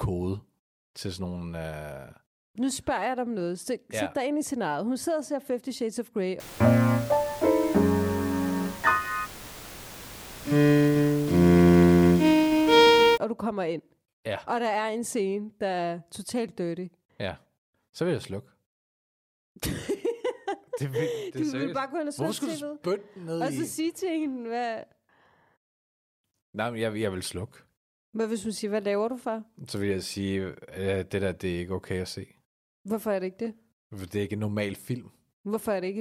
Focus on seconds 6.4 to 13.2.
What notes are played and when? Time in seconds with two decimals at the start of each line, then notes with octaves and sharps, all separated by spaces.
6.60 A#2 C4 D#5
7.10 D5 A5
7.41 D#4 E4 A4 C5
7.75 F#2 G#3
8.84 C6 D#6 F#6 A6 A#6
10.48 D3
11.30 F2
12.22 D#4
12.69 A#4